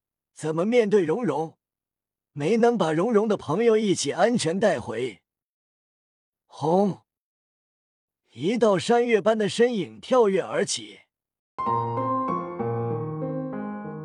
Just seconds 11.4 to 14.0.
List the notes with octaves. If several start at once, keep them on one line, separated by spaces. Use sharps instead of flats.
C6
A#2 A#5
C4 C6
F3 C#6
A#2
D#3
C4
G#3
D#3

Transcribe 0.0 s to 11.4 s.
怎么面对蓉蓉？没能把蓉蓉的朋友一起安全带回。轰！一道山岳般的身影跳跃而起，